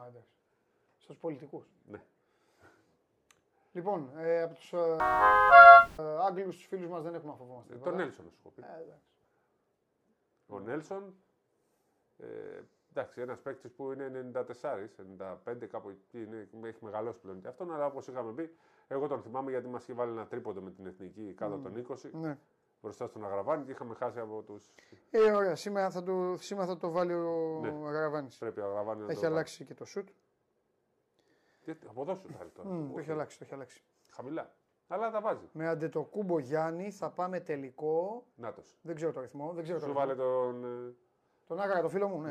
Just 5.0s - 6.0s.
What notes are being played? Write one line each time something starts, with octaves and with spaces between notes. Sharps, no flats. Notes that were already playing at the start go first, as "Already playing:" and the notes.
Already playing: A#3 D#4 F#4
G#4 C5
C#5 F5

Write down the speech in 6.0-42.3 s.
Άγγλους φίλους μας δεν έχουμε να φοβόμαστε. Ε, τον Νέλσον, σου πει. Ε, εντάξει. Ο Νέλσον. Ε, εντάξει, ένας παίκτης που είναι 94, 95, κάπου εκεί είναι, έχει μεγαλώσει πλέον και αυτόν. Αλλά όπως είχαμε πει, εγώ τον θυμάμαι γιατί μας είχε βάλει ένα τρίποντο με την εθνική κάτω mm. των 20. Ναι. Μπροστά στον Αγραβάνη και είχαμε χάσει από του. Ε, ωραία. Σήμερα θα το, σήμερα θα το βάλει ο ναι. Αγραβάνης. Πρέπει ο Αγραβάνη να Έχει το αλλάξει βάλει. και το σουτ. Τι, από εδώ σου θα τώρα. Mm, το έχει αλλάξει, το έχει αλλάξει. Χαμηλά. Αλλά τα βάζει. Με αντετοκούμπο Γιάννη θα πάμε τελικό. Νάτος. Δεν ξέρω το ρυθμό. Δεν ξέρω Σου το βάλε τον. ε, Τον Άγαρα, το φίλο μου, ναι.